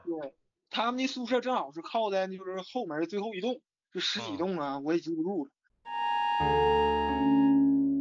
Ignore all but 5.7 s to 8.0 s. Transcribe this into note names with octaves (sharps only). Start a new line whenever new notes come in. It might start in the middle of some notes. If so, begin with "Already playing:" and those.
G#5 A#5
D2
C#4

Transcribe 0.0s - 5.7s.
对，他们那宿舍正好是靠在就是后门最后一栋，就十几啊栋啊，我也记不住了。